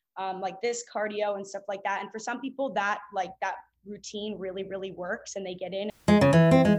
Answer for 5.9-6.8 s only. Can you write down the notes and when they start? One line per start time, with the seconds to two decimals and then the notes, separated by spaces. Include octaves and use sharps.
6.08 G#3
6.21 C#3
6.33 E3
6.51 C4
6.65 G#3